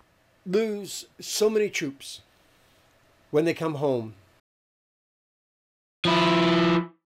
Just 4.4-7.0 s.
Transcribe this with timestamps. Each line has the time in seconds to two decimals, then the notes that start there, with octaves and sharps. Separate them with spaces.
6.05 F3 E4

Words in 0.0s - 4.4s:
lose so many troops when they come home